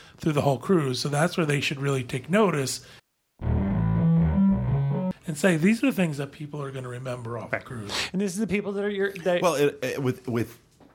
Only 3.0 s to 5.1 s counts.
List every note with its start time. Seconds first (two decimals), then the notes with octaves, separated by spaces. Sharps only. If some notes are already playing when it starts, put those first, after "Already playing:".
3.41 D#1
3.55 G2
3.68 A1
3.95 E3
4.17 D#2
4.33 G3
4.50 B1
4.68 C#3
4.90 F#3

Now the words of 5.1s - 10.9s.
and say these are the things that people are going to remember off the cruise. and this is the people that are your. That, Well, it, it, with with